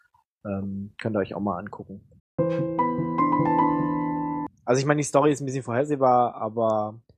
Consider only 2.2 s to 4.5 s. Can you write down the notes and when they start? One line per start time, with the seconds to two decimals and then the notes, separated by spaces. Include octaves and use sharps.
2.38 E3 C5
2.59 E3
2.78 B3 B5
2.98 E3
3.18 D4 C6
3.32 B5
3.39 E3
3.45 A5
3.58 D4 B5
3.79 E3